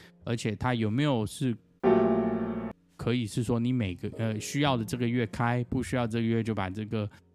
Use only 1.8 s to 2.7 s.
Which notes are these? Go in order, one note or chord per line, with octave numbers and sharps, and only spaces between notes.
A#1 A#2 F#3 A3 G4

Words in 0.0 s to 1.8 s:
而且它有没有是？